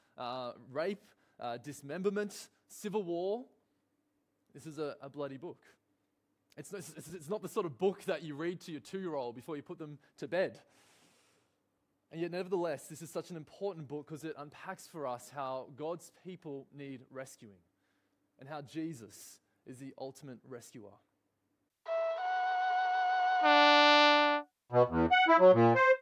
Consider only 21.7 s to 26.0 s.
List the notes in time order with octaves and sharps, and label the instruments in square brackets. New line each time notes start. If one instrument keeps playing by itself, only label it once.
[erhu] E5
F#5
[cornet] D4
[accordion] B2
E2
F#5
E4
F#3
A#2
C5